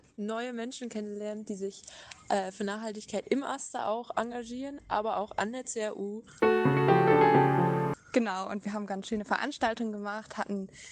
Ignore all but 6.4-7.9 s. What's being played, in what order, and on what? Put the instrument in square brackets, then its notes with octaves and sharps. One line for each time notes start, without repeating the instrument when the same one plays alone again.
[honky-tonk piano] A3 [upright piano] F#4
[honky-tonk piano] C#3
[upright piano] F#4
[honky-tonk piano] F3 [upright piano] G4
[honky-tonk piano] D4 [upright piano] A4
[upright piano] G#4
[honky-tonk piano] C#3 [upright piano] G4
[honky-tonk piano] F3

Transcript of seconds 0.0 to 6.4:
neue Menschen kennengelernt, die sich äh, für Nachhaltigkeit im Aster auch engagieren, aber auch an der CRU.